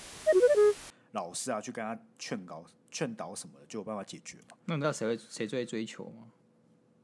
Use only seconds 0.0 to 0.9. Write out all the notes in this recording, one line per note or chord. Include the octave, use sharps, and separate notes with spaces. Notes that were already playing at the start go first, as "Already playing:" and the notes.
D#5
F#4
B4
D5
G#4